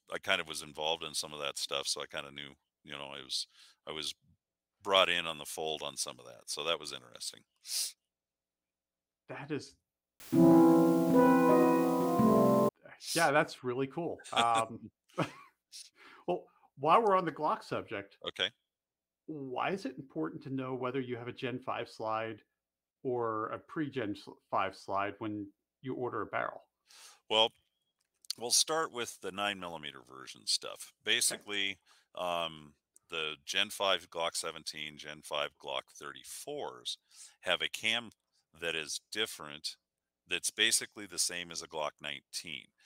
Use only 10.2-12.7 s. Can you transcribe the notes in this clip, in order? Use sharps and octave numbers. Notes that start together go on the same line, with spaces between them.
E3 F3 C4 C#4 E4
C4 B4
F#4 D#5
F4
C3 G3 A3